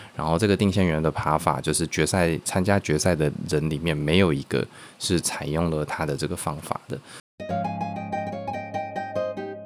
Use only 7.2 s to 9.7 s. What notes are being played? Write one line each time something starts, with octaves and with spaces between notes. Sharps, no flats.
D#5
G#2 F3 G#3 C#4 C#5 F5
F5 G#5
F5 G#5
D#5 G5
D#5 G5
G5
C#5 F5
G#5
D#5 G5
D#5 G5
D#5 G5
C5 D#5
D#4 G4